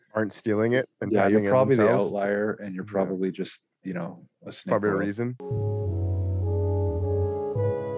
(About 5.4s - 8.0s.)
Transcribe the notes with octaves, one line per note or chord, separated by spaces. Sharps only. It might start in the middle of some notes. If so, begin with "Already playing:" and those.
Already playing: F#3 C#4 G#4
A2
G#2
F#2 D3 F#3 B3 E4
E3 G#3 D4 G#4
E2
F#2 D3 G#3 C#4 G#4
G#2 C#3 G#3 C#4 E4 B4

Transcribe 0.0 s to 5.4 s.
Aren't stealing it and Yeah, you're probably the outlier, and you're Yeah. probably just you know a snake Probably a oil reason.